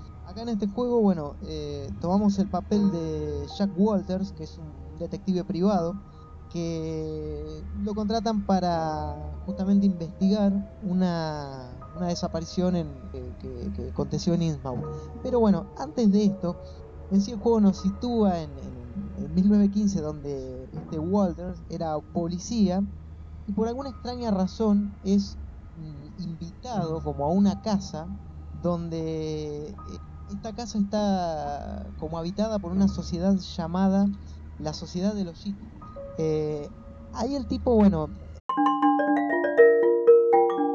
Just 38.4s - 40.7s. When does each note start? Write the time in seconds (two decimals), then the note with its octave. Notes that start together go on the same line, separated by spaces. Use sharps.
38.49 C6
38.57 D4
38.66 C6
38.82 D4 C6
38.99 D5
39.07 D4
39.17 F5
39.30 F4 E5
39.44 D5
39.58 A#4 E5
39.83 F4
40.07 A#4
40.33 F4 G5
40.50 D6
40.58 D4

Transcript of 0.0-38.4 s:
Acá en este juego, bueno, eh, tomamos el papel de Jack Walters, que es un detective privado, que lo contratan para justamente investigar una, desaparición en, que, aconteció en Innsmouth. Pero bueno, antes de esto, en sí el juego nos sitúa en, en 1915, donde este Walters era policía y por alguna extraña razón es mm, invitado como a una casa donde eh, esta casa está como habitada por una sociedad llamada la Sociedad de los Sitios. Eh, ahí el tipo, bueno,